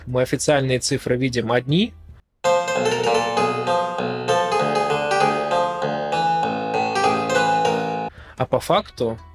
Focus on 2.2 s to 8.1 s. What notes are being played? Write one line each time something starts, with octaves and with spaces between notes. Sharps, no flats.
F3 C5
C5
B1
A4
A#4
A#2 A#4
A4
B1 G#4
F3
B1
F3 A4
G#4
D2
G#4
D3
G4
D2 G#4
F3
D2
E3
A1
A2
G4
A1 G#4
C5
E3 B4
A1 A#4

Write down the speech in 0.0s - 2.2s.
Мы официальные цифры видим одни,